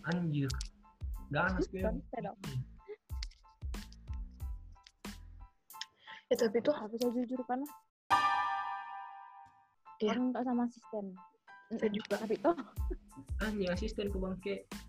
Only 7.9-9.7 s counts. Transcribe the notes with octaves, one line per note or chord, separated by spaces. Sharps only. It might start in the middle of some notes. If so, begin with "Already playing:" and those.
G5 G#5 A#5 B5 D6 A6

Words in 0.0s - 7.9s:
anjir ganas kayak Konsep dong. ya tapi tuh saya jujur kan